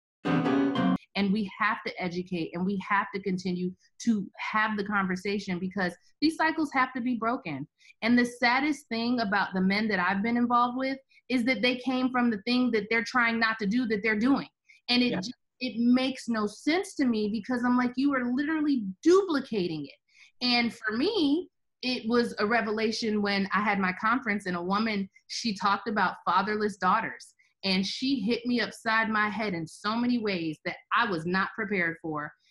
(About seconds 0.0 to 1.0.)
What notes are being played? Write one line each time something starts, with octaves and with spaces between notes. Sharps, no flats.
E3 G3 A3 B3 C4 D4
A#3 B3 C#4 G4 G#4
F#3 A#3 C4 C6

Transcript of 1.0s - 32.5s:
and we have to educate and we have to continue to have the conversation because these cycles have to be broken and the saddest thing about the men that i've been involved with is that they came from the thing that they're trying not to do that they're doing and it yeah it makes no sense to me because I'm like, you are literally duplicating it. And for me, it was a revelation when I had my conference and a woman, she talked about fatherless daughters. And she hit me upside my head in so many ways that I was not prepared for.